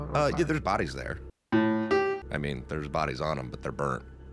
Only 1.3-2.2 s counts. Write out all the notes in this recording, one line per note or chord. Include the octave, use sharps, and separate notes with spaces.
A2
G4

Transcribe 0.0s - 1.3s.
on Uh, fire? yeah, there's bodies there.